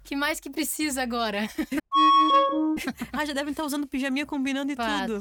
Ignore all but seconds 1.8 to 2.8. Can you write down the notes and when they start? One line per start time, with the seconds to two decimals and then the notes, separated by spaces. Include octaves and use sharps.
1.95 D#4 C#6
2.13 D#4
2.32 C#5
2.50 D#4